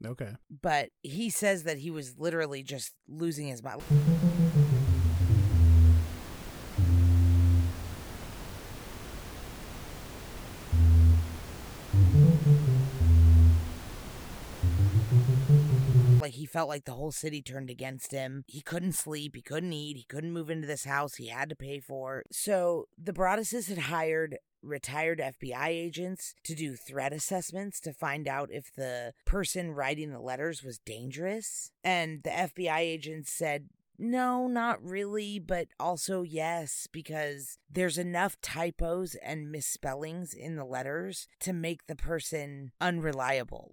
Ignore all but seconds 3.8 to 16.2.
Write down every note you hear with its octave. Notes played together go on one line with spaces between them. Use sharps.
D3
E3
F3
E3
D3
C3
F2
E2
F2
A2
G2
E2
G2
F2
E2
G2
F2
D3
E3
D3
C3
E2
F2
G2
A2
B2
C3
D3
C3
C3
B2
B2